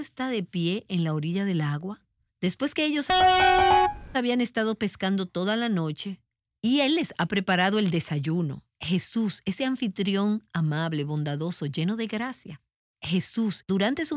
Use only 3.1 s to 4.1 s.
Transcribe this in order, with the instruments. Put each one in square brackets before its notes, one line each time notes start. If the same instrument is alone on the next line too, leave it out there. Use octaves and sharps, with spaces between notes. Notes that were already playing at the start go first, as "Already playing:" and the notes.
Already playing: [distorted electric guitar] F#4
[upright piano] F#5
G5
G5
G#5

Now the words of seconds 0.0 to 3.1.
está de pie en la orilla del agua, después que ellos